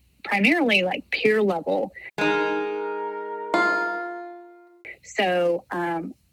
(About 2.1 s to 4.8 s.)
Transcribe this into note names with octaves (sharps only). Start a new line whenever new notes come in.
G#3 D#4 A#4
F4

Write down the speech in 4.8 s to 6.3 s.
So um,